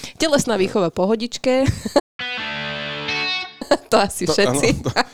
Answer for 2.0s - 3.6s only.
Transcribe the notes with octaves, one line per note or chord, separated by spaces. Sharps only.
B3
A3 D4
F#4